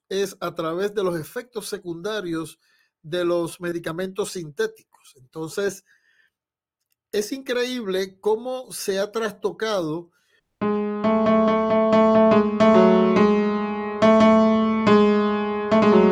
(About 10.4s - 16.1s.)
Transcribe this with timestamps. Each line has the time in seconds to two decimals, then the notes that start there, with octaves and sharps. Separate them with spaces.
10.61 G#3
11.04 A3
11.26 A3
11.48 A3
11.70 A3
11.92 A3
12.15 A3
12.31 G#3
12.60 A3
12.74 F#3
13.16 G#3
14.02 A3
14.20 A3
14.87 G#3
15.71 A3
15.82 G#3
15.92 F#3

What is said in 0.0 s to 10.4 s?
es a través de los efectos secundarios de los medicamentos sintéticos. Entonces, es increíble cómo se ha trastocado